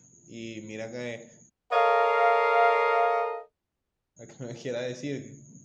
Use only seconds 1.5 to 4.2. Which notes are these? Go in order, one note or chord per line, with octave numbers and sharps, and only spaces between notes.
A4 A#4 C#5 D#5 F5